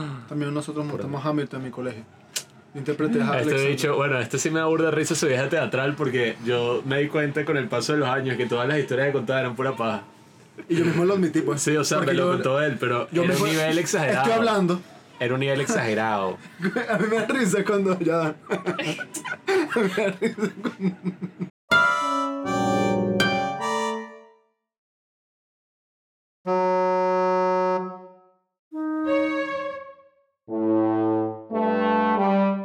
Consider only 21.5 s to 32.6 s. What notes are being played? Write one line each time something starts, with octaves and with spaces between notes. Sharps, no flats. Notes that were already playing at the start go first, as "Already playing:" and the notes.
D5 E5 F5 B5
C#4
A#1 G2 F#3 D5 G5
C#3 D5 G5
A3 D5 A#5 B5
F#3
D#4
C#5
A2
G2 A3
G3